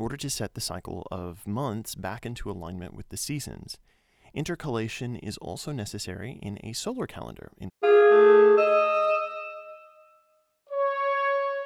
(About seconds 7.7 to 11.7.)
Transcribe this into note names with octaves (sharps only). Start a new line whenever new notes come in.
F4 G#4
A3
D#5 E6
C#5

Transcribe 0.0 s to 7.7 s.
order to set the cycle of months back into alignment with the seasons. Intercalation is also necessary in a solar calendar in